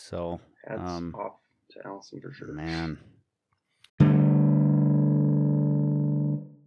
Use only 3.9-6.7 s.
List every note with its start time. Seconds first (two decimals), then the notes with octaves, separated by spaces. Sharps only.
4.00 D3 G3 A3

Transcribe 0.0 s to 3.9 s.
So hats um, off to Allison for sure. Man.